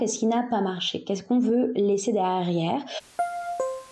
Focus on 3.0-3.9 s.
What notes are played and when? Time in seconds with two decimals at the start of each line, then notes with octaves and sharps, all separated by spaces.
3.19 F5
3.60 C5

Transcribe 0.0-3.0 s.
qu'est-ce qui n'a pas marché, qu'est-ce qu'on veut laisser derrière?